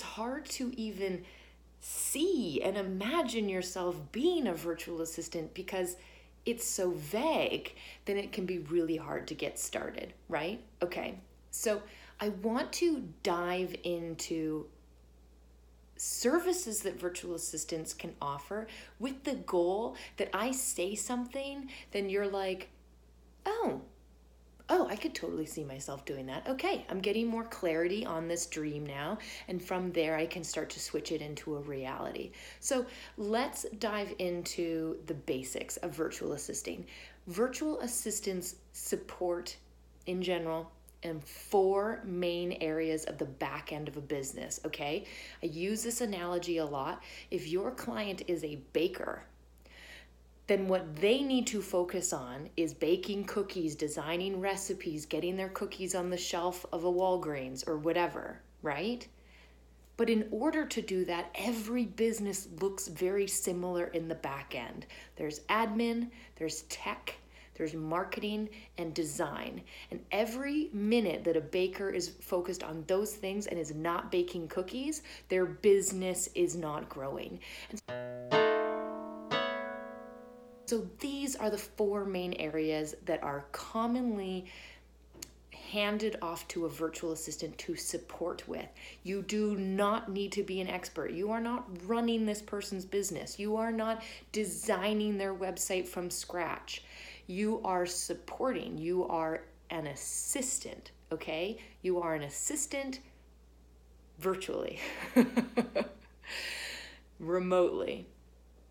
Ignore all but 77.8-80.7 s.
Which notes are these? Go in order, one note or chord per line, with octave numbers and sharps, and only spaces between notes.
B2
A3 D#4 F4 A4 F#5 A#5
B3 C#5 E5 F#5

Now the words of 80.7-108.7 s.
so these are the four main areas that are commonly handed off to a virtual assistant to support with. You do not need to be an expert. You are not running this person's business. You are not designing their website from scratch. You are supporting, you are an assistant, okay? You are an assistant virtually, remotely.